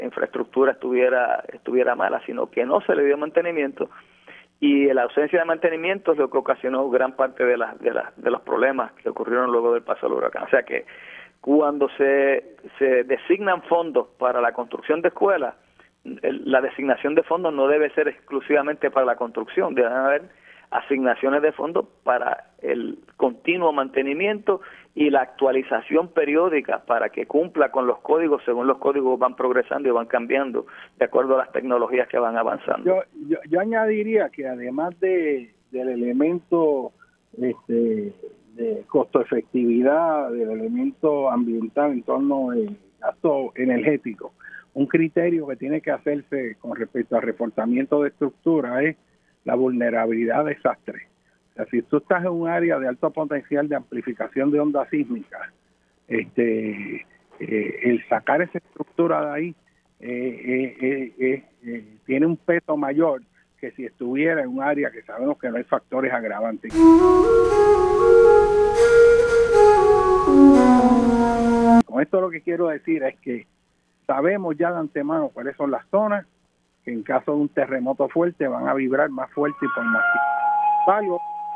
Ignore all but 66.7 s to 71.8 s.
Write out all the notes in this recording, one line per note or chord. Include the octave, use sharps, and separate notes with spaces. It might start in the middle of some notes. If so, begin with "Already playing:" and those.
E4
F#4
A#4
A#4
G#4
F#4
A#4
G#4
A#4
B4
A#4
G#4
F#4
C#4
B3
A#3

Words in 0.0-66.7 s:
infraestructura estuviera, estuviera mala, sino que no se le dio mantenimiento y la ausencia de mantenimiento es lo que ocasionó gran parte de, las de, las de los problemas que ocurrieron luego del paso del huracán. O sea que cuando se, se designan fondos para la construcción de escuelas, la designación de fondos no debe ser exclusivamente para la construcción, deben haber asignaciones de fondos para el continuo mantenimiento y la actualización periódica para que cumpla con los códigos según los códigos van progresando y van cambiando de acuerdo a las tecnologías que van avanzando. Yo, yo, añadiría que además de, del elemento este, de costo efectividad, del elemento ambiental en torno al gasto energético, un criterio que tiene que hacerse con respecto al reforzamiento de estructura es la vulnerabilidad a desastres. Si tú estás en un área de alto potencial de amplificación de ondas sísmicas, este, eh, el sacar esa estructura de ahí eh, eh, tiene un peso mayor que si estuviera en un área que sabemos que no hay factores agravantes.